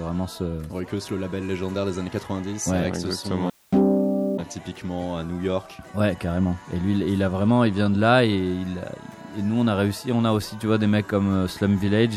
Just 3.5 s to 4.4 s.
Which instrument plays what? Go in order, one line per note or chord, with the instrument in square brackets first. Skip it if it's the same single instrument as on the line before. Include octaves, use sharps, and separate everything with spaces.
[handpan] G3 C4 D4 G4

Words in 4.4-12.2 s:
euh, typiquement à New York. Ouais, carrément. Et lui, il- il a vraiment, il vient de là et, il et nous, on a réussi. On a aussi, tu vois, des mecs comme euh, Slum Village.